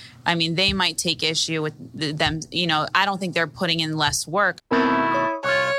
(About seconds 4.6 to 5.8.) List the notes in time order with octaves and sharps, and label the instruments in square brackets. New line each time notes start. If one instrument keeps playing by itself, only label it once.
[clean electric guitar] B2 D#3 A3 [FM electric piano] B3 C4 A#4 [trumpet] E4
[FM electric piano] C#5 C#6 D#6
[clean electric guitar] C2 F4 [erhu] C#5 [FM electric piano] C#6 F#6